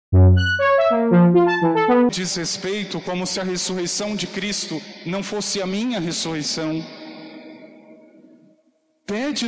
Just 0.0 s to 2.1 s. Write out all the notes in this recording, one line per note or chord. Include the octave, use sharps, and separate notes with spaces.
F#2
F#6
C#5
E5
A#3
F3
F4
A5
E3
A4
B3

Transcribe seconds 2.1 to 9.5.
diz respeito, como se a ressurreição de Cristo não fosse a minha ressurreição. Pede